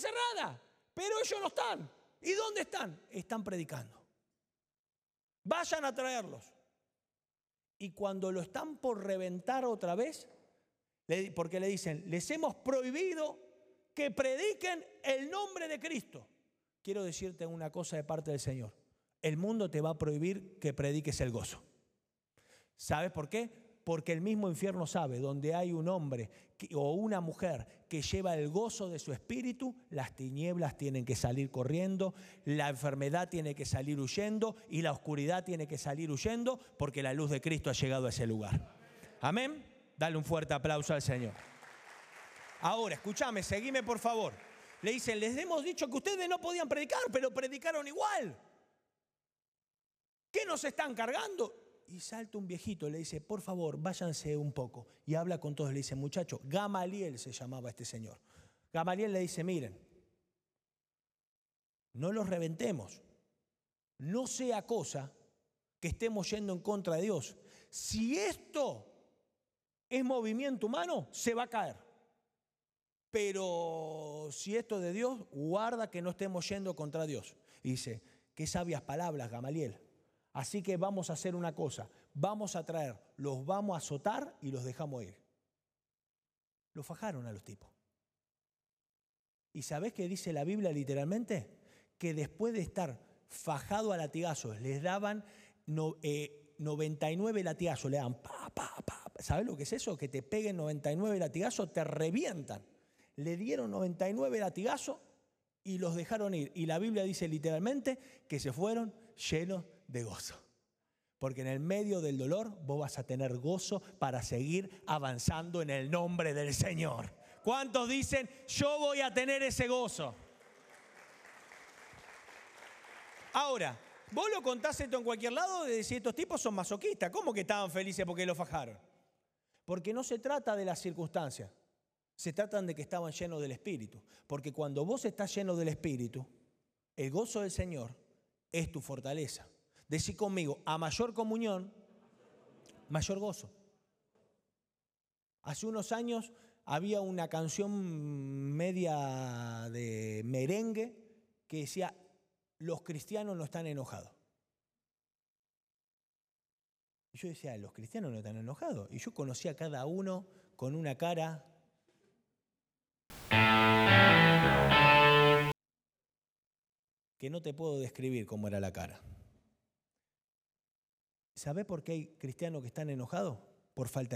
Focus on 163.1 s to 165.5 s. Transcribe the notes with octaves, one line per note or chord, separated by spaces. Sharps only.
A2
G3 C#4
E3
C#2
D3 A4